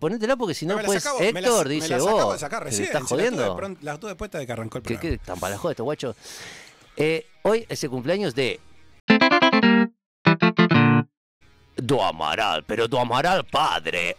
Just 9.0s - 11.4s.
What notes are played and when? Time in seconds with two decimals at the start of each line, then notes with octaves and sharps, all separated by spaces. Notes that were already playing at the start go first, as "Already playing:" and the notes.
9.10 A3 C4
9.21 C4 E4
9.31 D4 F4
9.42 C4 E4
9.53 A3 C4
9.63 G3 A#3
10.27 E3 G3
10.42 F3 A3
10.59 F3 A3
10.71 E3
10.74 A#2 D3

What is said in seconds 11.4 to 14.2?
Do Amaral, pero Do Amaral padre.